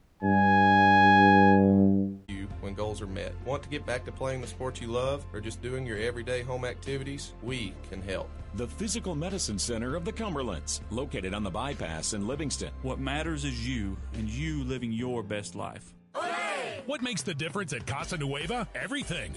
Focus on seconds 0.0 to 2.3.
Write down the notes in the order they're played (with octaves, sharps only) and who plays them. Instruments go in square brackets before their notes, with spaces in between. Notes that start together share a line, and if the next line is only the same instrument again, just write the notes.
[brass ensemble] G2 [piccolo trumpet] G#5